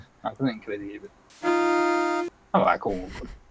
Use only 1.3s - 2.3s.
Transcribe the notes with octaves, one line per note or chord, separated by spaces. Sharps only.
D#4 F4 F5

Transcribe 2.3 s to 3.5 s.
Vabbè, comunque.